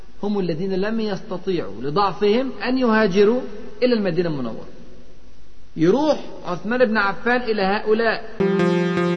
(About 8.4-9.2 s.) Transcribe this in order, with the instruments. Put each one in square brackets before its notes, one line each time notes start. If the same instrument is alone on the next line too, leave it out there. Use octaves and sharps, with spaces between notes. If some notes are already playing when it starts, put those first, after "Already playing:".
Already playing: [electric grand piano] F3 [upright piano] G3
[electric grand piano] F3
F3